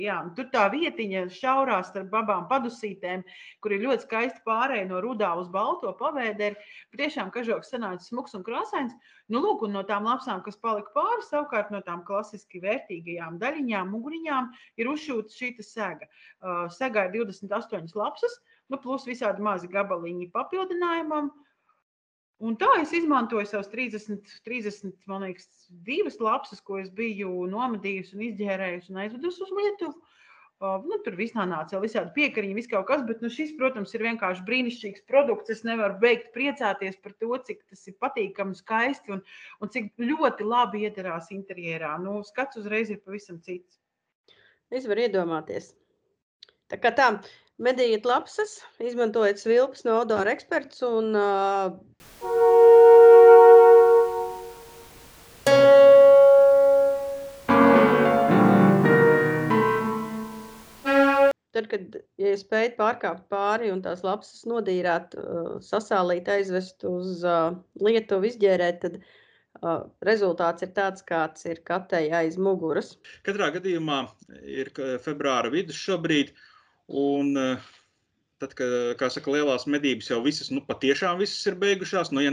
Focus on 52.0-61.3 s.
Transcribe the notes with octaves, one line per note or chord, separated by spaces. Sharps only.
F#4 A#4
C#4
G1 A#3 C#4 B5 D6
A3 B3 F#4 C#5
F5
A#2 D3 E3 F3 G3 F#4
B2 D#3 A#4 A#6
A3 B5 C6
C#4